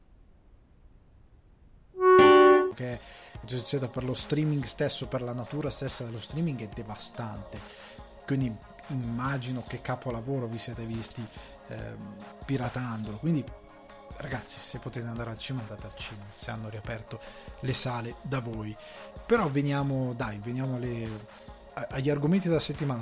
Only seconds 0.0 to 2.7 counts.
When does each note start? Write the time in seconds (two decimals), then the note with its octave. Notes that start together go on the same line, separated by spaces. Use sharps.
1.97 F#4
2.18 D4 G4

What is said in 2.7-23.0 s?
che è, eccetera, per lo streaming stesso, per la natura stessa dello streaming è devastante. Quindi immagino che capolavoro vi siete visti eh, piratandolo. Quindi ragazzi, se potete andare al cinema, andate al cinema, se hanno riaperto le sale da voi. Però veniamo, dai, veniamo alle, agli argomenti della settimana.